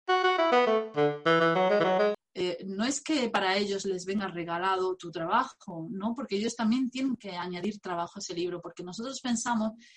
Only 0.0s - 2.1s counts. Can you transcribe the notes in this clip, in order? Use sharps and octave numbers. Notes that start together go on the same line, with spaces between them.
F#4
F#4
E4
B3
A3
D3
E3
E3
F#3
G#3
E3
F#3
G#3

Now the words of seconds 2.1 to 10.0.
Eh, no es que para ellos les venga regalado tu trabajo, ¿no? Porque ellos también tienen que añadir trabajo a ese libro, porque nosotros pensamos,